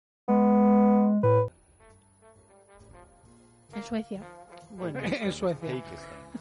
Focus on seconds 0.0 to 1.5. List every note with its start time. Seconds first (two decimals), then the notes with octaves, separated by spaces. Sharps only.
0.29 G#3 B3
1.23 A2 B4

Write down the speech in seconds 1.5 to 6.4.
En Suecia. Bueno, en Suecia. Heikenstein.